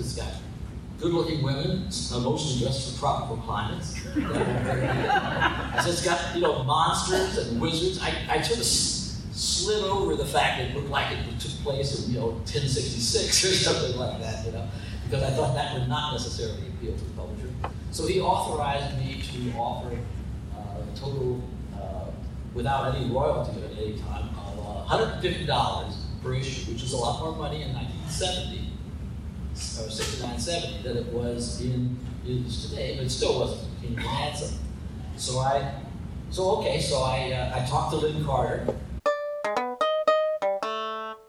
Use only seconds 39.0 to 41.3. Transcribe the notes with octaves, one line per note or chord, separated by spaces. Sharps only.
D5
G#3
B3
D#5
D#5
G3
A3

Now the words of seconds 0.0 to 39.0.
It's got good-looking women, mostly dressed for tropical climates. it's got you know monsters and wizards. I, I sort of slid over the fact that it looked like it took place in you know 1066 or something like that, you know, because I thought that would not necessarily appeal to the publisher. So he authorized me to offer uh, a total, uh, without any royalty at any time, of $150 per issue, which is a lot more money in 1970 or 69, 70 than it was in is today, but it still wasn't anything handsome. So I, so okay, so I uh, I talked to Lin Carter,